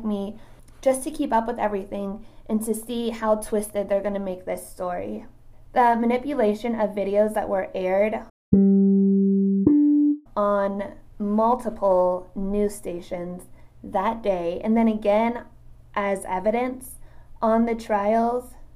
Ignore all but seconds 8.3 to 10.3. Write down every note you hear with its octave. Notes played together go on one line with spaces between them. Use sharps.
G3
D4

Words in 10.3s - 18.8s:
on multiple news stations that day, and then again as evidence on the trials,